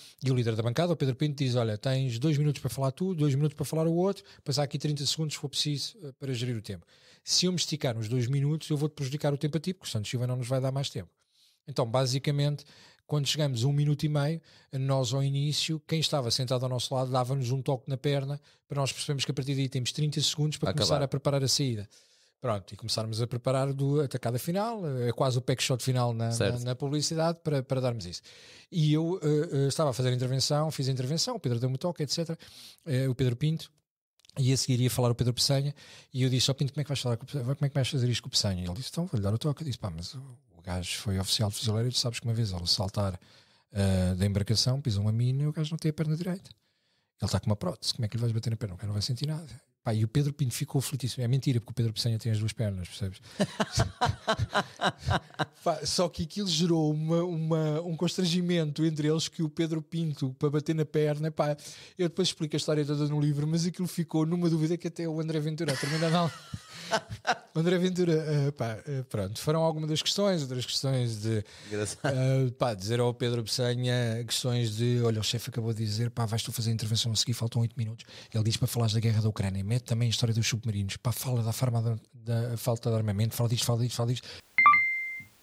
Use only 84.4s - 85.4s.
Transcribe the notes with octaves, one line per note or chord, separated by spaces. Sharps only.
C7
D6
C7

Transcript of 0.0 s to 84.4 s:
E o líder da bancada, o Pedro Pinto, diz: Olha, tens 2 minutos para falar tu, 2 minutos para falar o outro, há aqui 30 segundos se for preciso uh, para gerir o tempo. Se eu me esticar nos 2 minutos, eu vou-te prejudicar o tempo a ti, porque o Santos Silva não nos vai dar mais tempo. Então, basicamente, quando chegamos a um minuto e meio, nós ao início, quem estava sentado ao nosso lado dava-nos um toque na perna para nós percebermos que a partir daí temos 30 segundos para Acabar. começar a preparar a saída. Pronto, e começarmos a preparar do atacada final, é quase o pack shot final na, na, na, publicidade para, para darmos isso. E eu uh, estava a fazer a intervenção, fiz a intervenção, o Pedro deu-me um toque, etc. Uh, o Pedro Pinto, e a seguir ia falar o Pedro Pessanha, e eu disse ao Pinto, como é que vais falar, como é que vais fazer isto com o Pessanha? E ele disse, então vou-lhe dar o toque. Eu disse, pá, mas gajo foi oficial de fuzileiro e tu sabes que uma vez ao saltar uh, da embarcação, pisou uma mina e o gajo não tem a perna direita. Ele está com uma prótese, como é que ele vai bater na perna? O cara não vai sentir nada. Pá, e o Pedro Pinto ficou aflitíssimo. É mentira, porque o Pedro Pessanha tem as duas pernas, percebes? Pá, só que aquilo gerou uma, uma, um constrangimento entre eles que o Pedro Pinto, para bater na perna, pá, eu depois explico a história toda no livro, mas aquilo ficou numa dúvida que até o André Ventura, termina não. André Ventura, uh, pá, uh, pronto, foram algumas das questões, outras questões de uh, pá, dizer ao Pedro Bessanha questões de olha, o chefe acabou de dizer, pá, vais tu fazer a intervenção a seguir, faltam 8 minutos. Ele diz para falar da guerra da Ucrânia, mete também a história dos submarinos, pá, fala da, farma, da, da falta de armamento, fala disto, fala disto, fala disto.